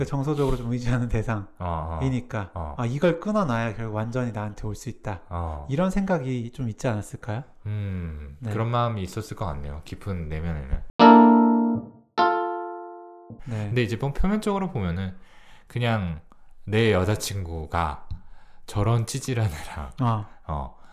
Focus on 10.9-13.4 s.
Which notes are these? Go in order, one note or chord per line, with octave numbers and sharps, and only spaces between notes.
A#3 D4 E4 A4 A#4
F4 A4